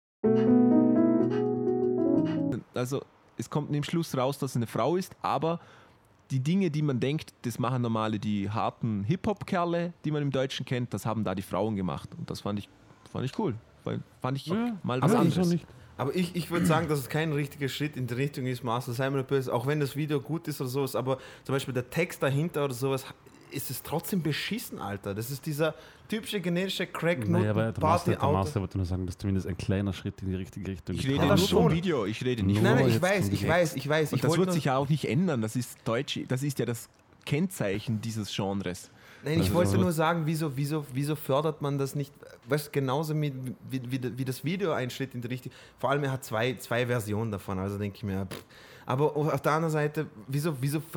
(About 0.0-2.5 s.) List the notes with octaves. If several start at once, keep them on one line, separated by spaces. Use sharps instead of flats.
B2 A3
B3
D#4
E4
B2 F#4
G#4
G#4
F#4
F#4
E4
C#4
A2 E3 D#4
C#4